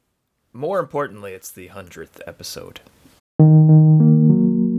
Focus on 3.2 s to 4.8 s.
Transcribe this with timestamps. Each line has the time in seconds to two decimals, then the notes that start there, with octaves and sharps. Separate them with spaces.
3.39 D#3
3.69 D#3
4.00 A#3
4.30 F#3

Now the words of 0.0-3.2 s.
more importantly, it's the 100th episode.